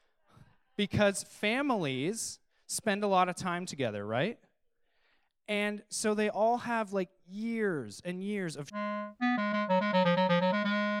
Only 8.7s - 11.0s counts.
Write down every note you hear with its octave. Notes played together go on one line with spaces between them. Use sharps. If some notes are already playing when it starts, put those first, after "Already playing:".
G#3
B3
G#3
G#3
F#3
G#3
F#3
F3
F#3
F3
F#3
G#3
G#3